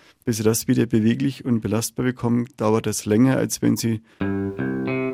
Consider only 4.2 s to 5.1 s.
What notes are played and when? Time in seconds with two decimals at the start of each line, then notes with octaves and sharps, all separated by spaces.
4.21 G2
4.59 C2
4.88 C3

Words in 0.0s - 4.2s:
Bis Sie das wieder beweglich und belastbar bekommen, dauert das länger, als wenn Sie